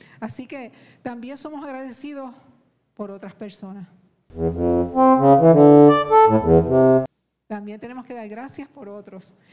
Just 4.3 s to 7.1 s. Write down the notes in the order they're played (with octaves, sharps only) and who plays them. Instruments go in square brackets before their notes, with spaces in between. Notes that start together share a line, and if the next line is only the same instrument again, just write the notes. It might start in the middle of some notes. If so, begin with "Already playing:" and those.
[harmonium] E2
F2
C4
C#3
E3
D3
D5
A4
A2
E2
C3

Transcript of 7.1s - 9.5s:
también tenemos que dar gracias por otros.